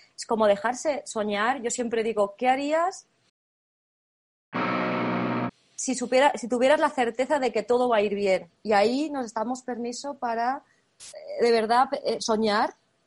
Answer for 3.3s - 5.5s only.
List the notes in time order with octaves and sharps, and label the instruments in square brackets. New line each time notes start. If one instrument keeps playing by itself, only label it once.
[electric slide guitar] B2 F#3 A#3 C4 D#4 A4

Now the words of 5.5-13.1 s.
si, supiera, si tuvieras la certeza de que todo va a ir bien? Y ahí nos damos permiso para, eh, de verdad, eh, soñar